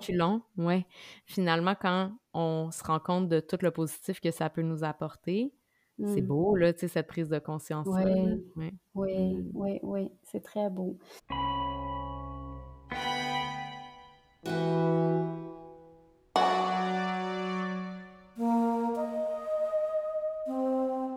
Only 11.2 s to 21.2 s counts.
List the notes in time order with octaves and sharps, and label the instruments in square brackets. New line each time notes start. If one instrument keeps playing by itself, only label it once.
[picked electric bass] C2 [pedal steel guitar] C#4 B5
[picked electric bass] D2 [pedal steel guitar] B3 [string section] G5 B5
[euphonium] E3 [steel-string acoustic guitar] F#4 G4 B4
[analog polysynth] F#3 D5 [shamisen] F#4
[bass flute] A#3
D#5
C4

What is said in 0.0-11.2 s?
reculons, ouais, finalement, quand on se rend compte de tout le positif que ça peut nous apporter, c'est Mm. beau, là, tu sais, cette prise de conscience-là. là. Oui, oui, oui, oui, c'est très beau.